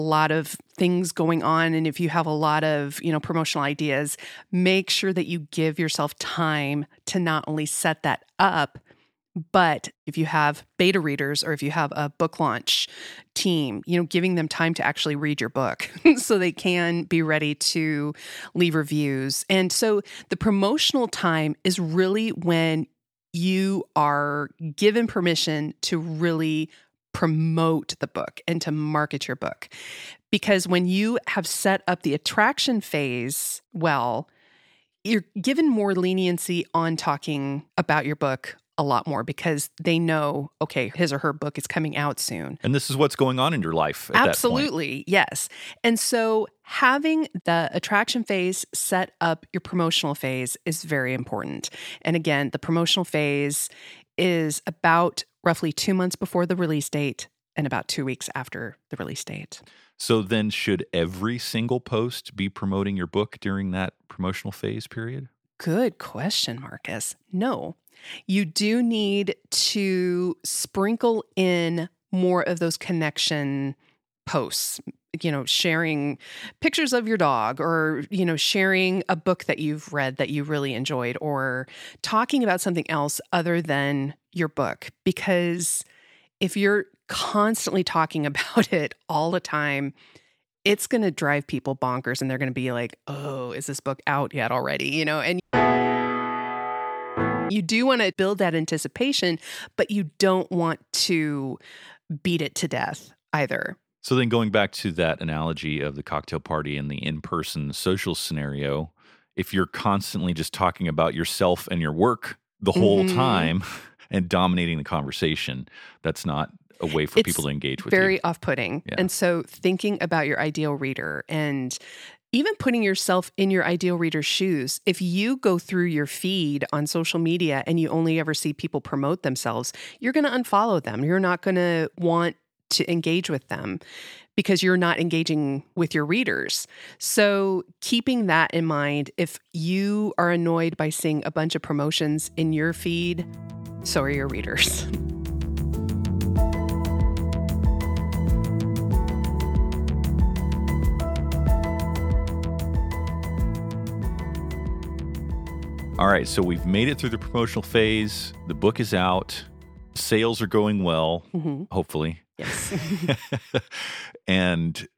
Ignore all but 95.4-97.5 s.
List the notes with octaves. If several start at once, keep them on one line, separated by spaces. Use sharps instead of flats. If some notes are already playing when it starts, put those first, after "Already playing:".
B2 B3 E4 G#4
A2 E3 B3